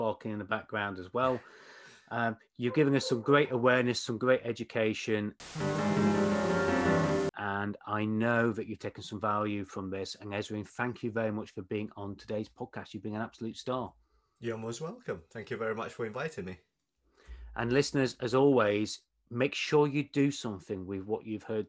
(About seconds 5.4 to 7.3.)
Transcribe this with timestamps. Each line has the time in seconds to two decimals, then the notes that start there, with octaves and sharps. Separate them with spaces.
5.55 D#3
5.60 G2 D3
5.74 G#2 D#3
5.88 E3
5.97 G#2 F3
6.14 G2 F3
6.31 F#2
6.50 F#2
6.67 F2 F3
6.85 G2 E3
7.02 G2 D#3